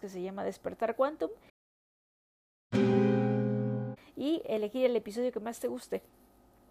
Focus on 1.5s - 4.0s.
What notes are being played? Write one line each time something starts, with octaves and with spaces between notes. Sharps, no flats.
B2 G#3 C4 C#4 G4 G#4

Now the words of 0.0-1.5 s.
que se llama Despertar Quantum